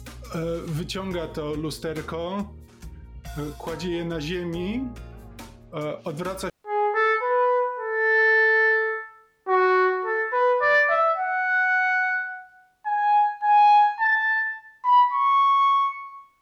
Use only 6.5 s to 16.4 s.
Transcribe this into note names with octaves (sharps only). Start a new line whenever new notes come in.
G#4
A4
B4
A4
F#4
A4
B4
D5
E5
F#5
G#5
G#5
A5
B5
C#6